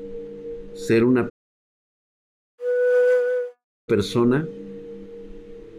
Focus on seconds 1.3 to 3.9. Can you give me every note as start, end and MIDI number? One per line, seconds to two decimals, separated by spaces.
2.60 3.42 71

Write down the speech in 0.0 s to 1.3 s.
Ser una